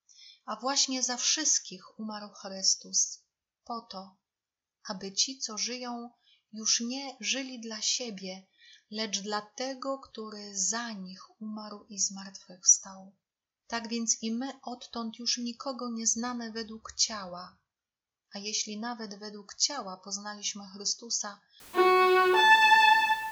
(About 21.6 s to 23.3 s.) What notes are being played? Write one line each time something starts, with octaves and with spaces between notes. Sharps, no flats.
F#4
A5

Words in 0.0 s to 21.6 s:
A właśnie za wszystkich umarł Chrystus, po to, aby ci, co żyją, już nie żyli dla siebie, lecz dla tego, który za nich umarł i zmartwychwstał. Tak więc i my odtąd już nikogo nie znamy według ciała, a jeśli nawet według ciała poznaliśmy Chrystusa,